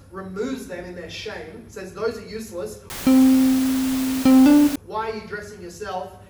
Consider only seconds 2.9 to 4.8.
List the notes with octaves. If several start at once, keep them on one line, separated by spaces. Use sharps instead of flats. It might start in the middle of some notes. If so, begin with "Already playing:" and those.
C4
C4
D4